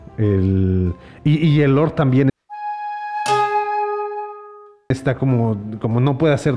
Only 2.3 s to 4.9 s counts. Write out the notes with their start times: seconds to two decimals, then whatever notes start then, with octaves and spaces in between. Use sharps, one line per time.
2.49 G#5
3.26 G#4 A5